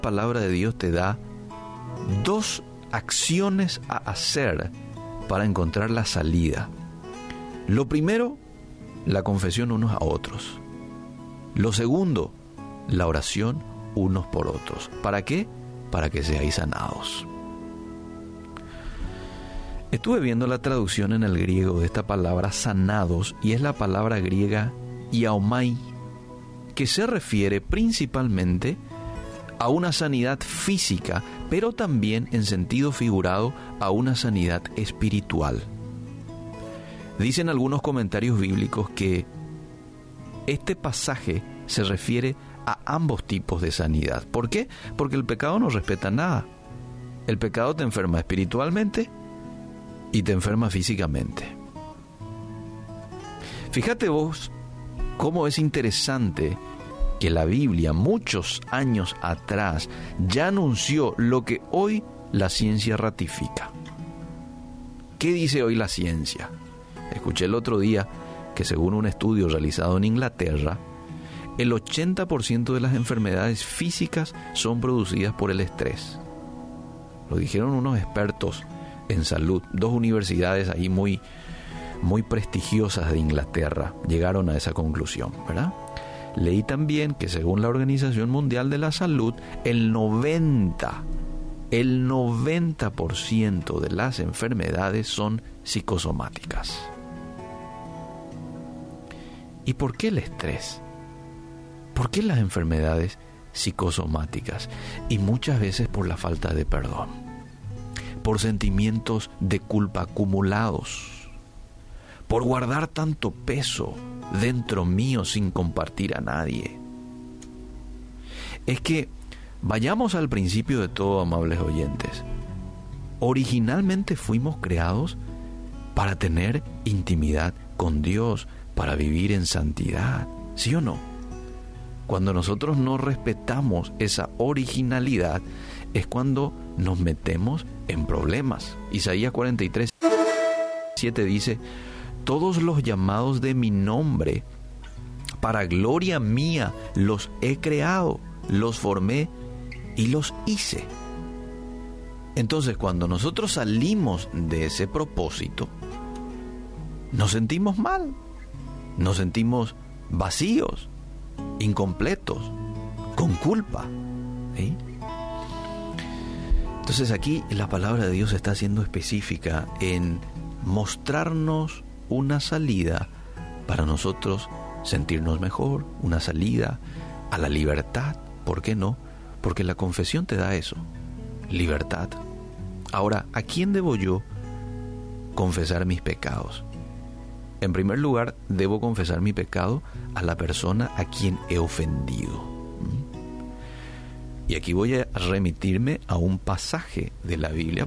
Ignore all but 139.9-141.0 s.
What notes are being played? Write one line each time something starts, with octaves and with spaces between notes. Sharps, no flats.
E4
A4
E4
E5